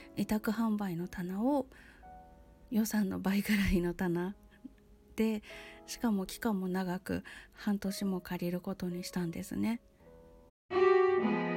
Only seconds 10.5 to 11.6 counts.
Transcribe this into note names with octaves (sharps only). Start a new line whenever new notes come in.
F#4 G4
F3 G#3 B3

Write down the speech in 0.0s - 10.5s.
委託販売の棚を予算の倍ぐらいの棚でしかも期間も長く半年も借りることにしたんですね。